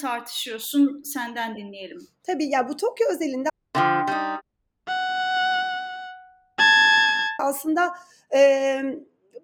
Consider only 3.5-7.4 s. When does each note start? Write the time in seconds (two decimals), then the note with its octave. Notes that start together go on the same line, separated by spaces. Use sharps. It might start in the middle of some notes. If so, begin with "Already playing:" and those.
3.75 D3 E3 F3 G5 C6
4.07 G3 D#4
4.88 F#5
6.58 A5 G#6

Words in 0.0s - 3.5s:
tartışıyorsun senden dinleyelim. Tabii ya bu Tokyo özelinde